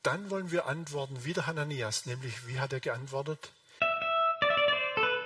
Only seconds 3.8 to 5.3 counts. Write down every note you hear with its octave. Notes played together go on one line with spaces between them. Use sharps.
E5
E5
D5
E5
D5
D5
C5
A4
B4